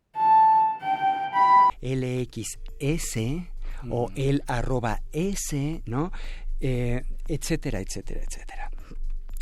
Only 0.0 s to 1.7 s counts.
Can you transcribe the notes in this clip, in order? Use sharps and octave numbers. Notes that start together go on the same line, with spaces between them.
A5
G5
B5